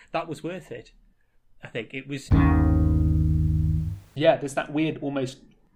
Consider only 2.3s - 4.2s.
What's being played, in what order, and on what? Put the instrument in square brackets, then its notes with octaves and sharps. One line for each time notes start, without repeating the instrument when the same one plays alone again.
[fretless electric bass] G1 D#2 D#3 C#4